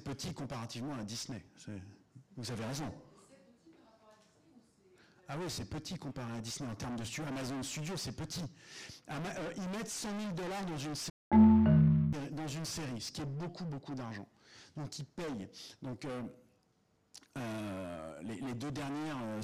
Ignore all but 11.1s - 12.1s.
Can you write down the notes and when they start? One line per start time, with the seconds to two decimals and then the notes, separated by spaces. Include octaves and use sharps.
11.32 F2 A3
11.66 D#3